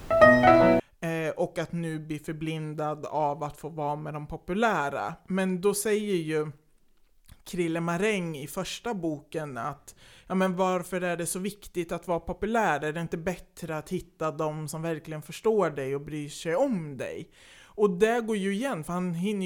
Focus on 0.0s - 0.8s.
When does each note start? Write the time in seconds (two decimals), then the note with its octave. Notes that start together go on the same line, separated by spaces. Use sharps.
0.11 E5
0.21 B2 D#5
0.43 F#5
0.47 E4 E5
0.60 F#3 B3